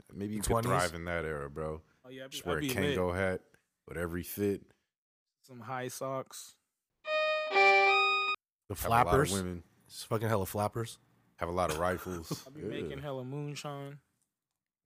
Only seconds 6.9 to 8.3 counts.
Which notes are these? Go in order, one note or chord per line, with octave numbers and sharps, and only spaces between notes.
D#5
G4 D5
D#6